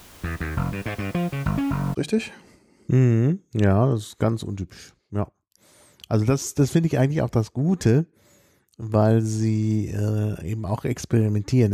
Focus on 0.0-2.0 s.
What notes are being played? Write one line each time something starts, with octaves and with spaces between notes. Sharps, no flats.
E2
D#2
F1
G2
G#2
G2
F3
C#3
G1
C#4
F#1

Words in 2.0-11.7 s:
richtig? Mhm. Ja, das ist ganz untypisch. Ja. Also das, das finde ich eigentlich auch das Gute, weil sie äh, eben auch experimentieren.